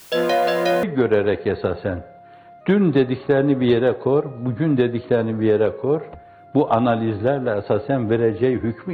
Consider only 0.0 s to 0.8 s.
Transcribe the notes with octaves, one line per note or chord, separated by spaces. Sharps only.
F3 B3 F4 B4 D#5
C#5 F5
B4 D#5
C#5 F5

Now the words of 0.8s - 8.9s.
görerek esasen dün dediklerini bir yere kor, bugün dediklerini bir yere kor, bu analizlerle esasen vereceği hükmü